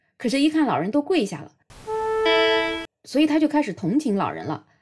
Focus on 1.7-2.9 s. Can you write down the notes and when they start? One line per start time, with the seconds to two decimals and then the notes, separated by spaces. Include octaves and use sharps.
1.89 A4
2.26 E4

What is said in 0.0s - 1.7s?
可是，一看老人都跪下了，